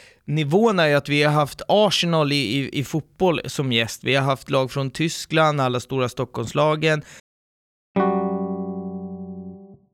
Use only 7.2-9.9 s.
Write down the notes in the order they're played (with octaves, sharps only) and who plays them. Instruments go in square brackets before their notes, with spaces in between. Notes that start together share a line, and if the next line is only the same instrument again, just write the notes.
[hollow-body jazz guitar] F#2 [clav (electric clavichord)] G3 F#4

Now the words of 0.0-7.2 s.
nivån är ju att vi har haft Arsenal i, i, i fotboll som gäst, vi har haft lag från Tyskland, alla stora Stockholmslagen